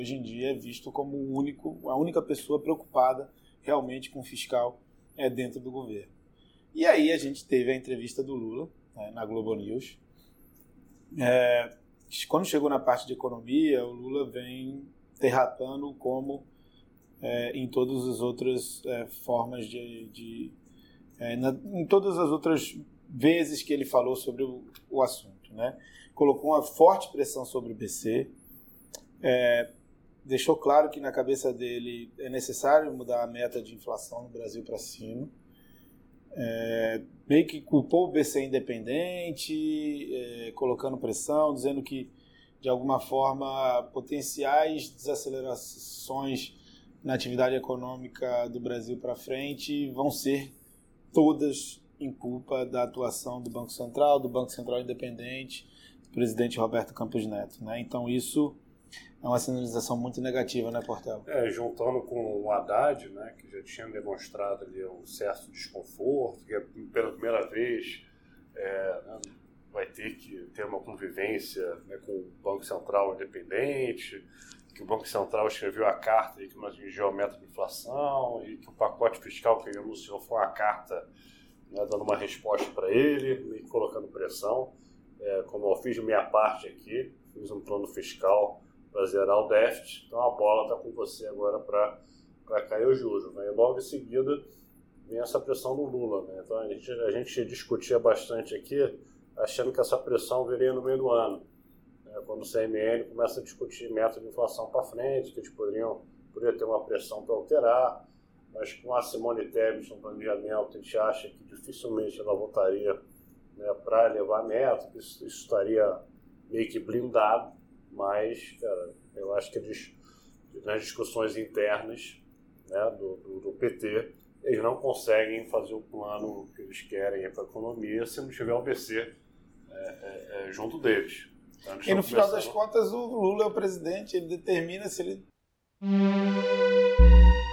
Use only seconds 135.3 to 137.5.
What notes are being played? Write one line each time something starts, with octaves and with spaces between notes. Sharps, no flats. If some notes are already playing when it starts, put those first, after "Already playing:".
G3
B4
A#1 A#5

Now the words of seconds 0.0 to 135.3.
hoje em dia é visto como o único, a única pessoa preocupada realmente com o fiscal é, dentro do governo. E aí a gente teve a entrevista do Lula né, na Globo News. É, quando chegou na parte de economia, o Lula vem derratando como é, em todas as outras é, formas de, de é, na, em todas as outras vezes que ele falou sobre o, o assunto, né? Colocou uma forte pressão sobre o BC, é, deixou claro que na cabeça dele é necessário mudar a meta de inflação no Brasil para cima. É, meio que culpou o BC independente, é, colocando pressão, dizendo que de alguma forma potenciais desacelerações na atividade econômica do Brasil para frente vão ser todas em culpa da atuação do Banco Central, do Banco Central Independente, do presidente Roberto Campos Neto. Né? Então isso é uma sinalização muito negativa, né, Portela? É, juntando com o Haddad, né, que já tinha demonstrado ali um certo desconforto, que é pela primeira vez é, né, vai ter que ter uma convivência né, com o Banco Central independente, que o Banco Central escreveu a carta e que não atingiu a meta de inflação e que o pacote fiscal que ele anunciou foi uma carta né, dando uma resposta para ele, e colocando pressão. É, como eu fiz minha parte aqui, fiz um plano fiscal para zerar o déficit. Então a bola está com você agora para cair o juros. Né? E logo em seguida vem essa pressão do Lula. Né? Então a gente, a gente discutia bastante aqui, achando que essa pressão viria no meio do ano. Né? Quando o CMN começa a discutir meta de inflação para frente, que eles poderiam poderia ter uma pressão para alterar, mas com a Simone Tebet no planejamento, a gente acha que dificilmente ela voltaria né, para levar a meta, que isso, isso estaria meio que blindado. Mas, cara, eu acho que eles, nas discussões internas né, do, do, do PT, eles não conseguem fazer o plano que eles querem para a economia se não tiver o BC é, é, é, junto deles. Então, e no final das contas, o Lula é o presidente, ele determina se ele